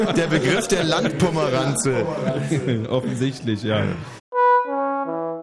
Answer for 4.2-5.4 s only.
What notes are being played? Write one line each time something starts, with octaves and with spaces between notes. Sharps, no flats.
B4
C#4
E3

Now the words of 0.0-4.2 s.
der Begriff der Landpomeranze. Offensichtlich, ja.